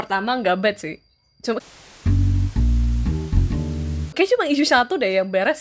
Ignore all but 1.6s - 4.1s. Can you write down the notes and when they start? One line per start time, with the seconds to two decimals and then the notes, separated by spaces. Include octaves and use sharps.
2.06 F#1 D4
2.56 A#1
3.05 D#2 D#3
3.32 F1 F4
3.50 D#2 D3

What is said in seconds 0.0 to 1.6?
pertama nggak bad sih. Cuma